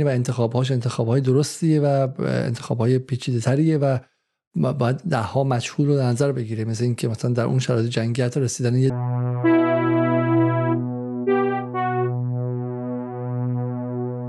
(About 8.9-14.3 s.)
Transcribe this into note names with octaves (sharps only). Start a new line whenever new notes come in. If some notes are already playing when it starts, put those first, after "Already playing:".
Already playing: B2
E4
B2 G4
F#4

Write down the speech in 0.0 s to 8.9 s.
و انتخابهاش انتخابهای درستیه و انتخابهای پیچیده تریه و باید ده ها مجهول رو در نظر بگیره. مثل اینکه مثلا در اون شرایط جنگی حتی رسیدن یه